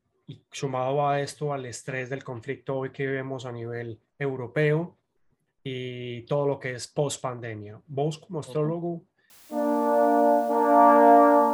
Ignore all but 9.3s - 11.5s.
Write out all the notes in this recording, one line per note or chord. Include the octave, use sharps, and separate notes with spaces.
A#3 D4
A#3 D4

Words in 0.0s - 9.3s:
y sumado a esto, al estrés del conflicto hoy que vemos a nivel europeo y todo lo que es post pandemia. Vos como astrólogo